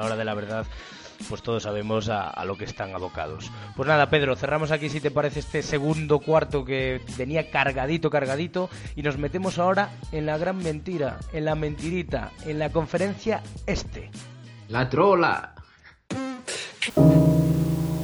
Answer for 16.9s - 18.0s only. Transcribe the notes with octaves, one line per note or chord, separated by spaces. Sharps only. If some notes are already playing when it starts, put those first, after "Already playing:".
D#2 C#3 E3 D#5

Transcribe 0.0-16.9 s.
la hora de la verdad, pues todos sabemos a, lo que están abocados. Pues nada, Pedro, cerramos aquí si te parece este segundo cuarto que venía cargadito, cargadito, y nos metemos ahora en la gran mentira, en la mentirita, en la conferencia este. La trola.